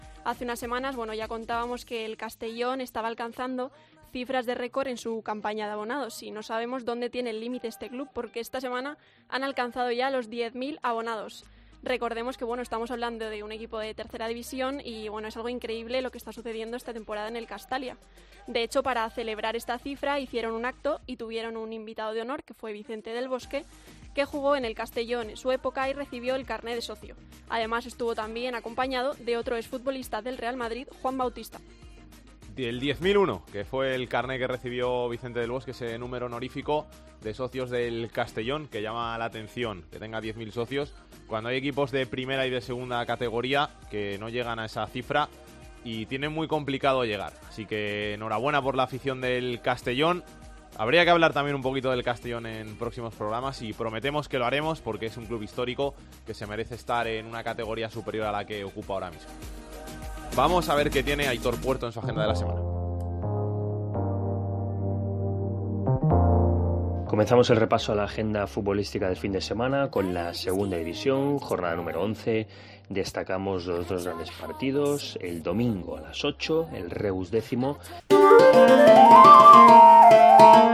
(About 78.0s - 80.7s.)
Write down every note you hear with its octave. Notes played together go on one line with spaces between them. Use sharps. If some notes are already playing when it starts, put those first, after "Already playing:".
D4 G4
G4
A#4
G3 C5
A#3 C5
C4 C5
D5
A3 E5
A#3 G5
A#5
A3 C6
G3 D6
C6
A3 D6
A#3 C6
A3 A#5
F5
A3 E5
F5
G5
A3 A#5
A#3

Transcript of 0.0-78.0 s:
Hace unas semanas, bueno, ya contábamos que el Castellón estaba alcanzando cifras de récord en su campaña de abonados y no sabemos dónde tiene el límite este club porque esta semana han alcanzado ya los 10.000 abonados. Recordemos que bueno, estamos hablando de un equipo de tercera división y bueno, es algo increíble lo que está sucediendo esta temporada en el Castalia. De hecho, para celebrar esta cifra hicieron un acto y tuvieron un invitado de honor que fue Vicente del Bosque, que jugó en el Castellón en su época y recibió el carné de socio. Además estuvo también acompañado de otro exfutbolista del Real Madrid, Juan Bautista. El 10.001, que fue el carné que recibió Vicente del Bosque, ese número honorífico de socios del Castellón, que llama la atención que tenga 10.000 socios, cuando hay equipos de primera y de segunda categoría que no llegan a esa cifra y tienen muy complicado llegar. Así que enhorabuena por la afición del Castellón Habría que hablar también un poquito del Castellón en próximos programas y prometemos que lo haremos porque es un club histórico que se merece estar en una categoría superior a la que ocupa ahora mismo. Vamos a ver qué tiene Aitor Puerto en su agenda de la semana. Comenzamos el repaso a la agenda futbolística del fin de semana con la segunda división, jornada número 11. Destacamos los dos grandes partidos. El domingo a las 8, el Reus décimo